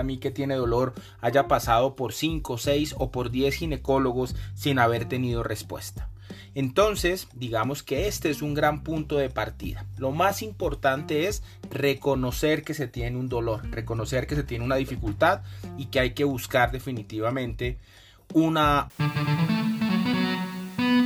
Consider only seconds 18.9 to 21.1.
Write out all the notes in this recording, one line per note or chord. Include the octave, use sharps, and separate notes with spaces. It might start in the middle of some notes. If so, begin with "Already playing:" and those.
D3
D3
D3
E3
A3
A3
F#3
B3
F#3
B3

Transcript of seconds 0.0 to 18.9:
a mí que tiene dolor haya pasado por 5, 6 o por 10 ginecólogos sin haber tenido respuesta. Entonces, digamos que este es un gran punto de partida. Lo más importante es reconocer que se tiene un dolor, reconocer que se tiene una dificultad y que hay que buscar definitivamente una,